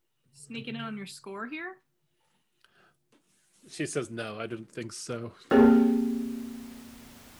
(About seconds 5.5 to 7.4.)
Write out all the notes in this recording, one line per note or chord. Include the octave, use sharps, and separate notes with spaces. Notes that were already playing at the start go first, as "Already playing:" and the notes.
A#3 C4 G4 G#4 A#4 C#5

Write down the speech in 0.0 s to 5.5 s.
sneaking in on your score here? She says, No, I don't think so.